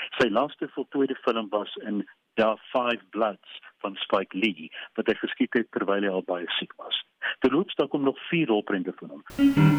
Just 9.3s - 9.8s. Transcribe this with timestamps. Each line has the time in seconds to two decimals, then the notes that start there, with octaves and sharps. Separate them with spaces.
9.39 C#4
9.57 D#3 G3 D4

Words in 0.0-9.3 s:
Sy laaste voltooide film was in The Five Bloods van Spike Lee wat hy geskiet het terwyl hy al baie siek was. Terloops daar kom nog 4 rolprente van hom.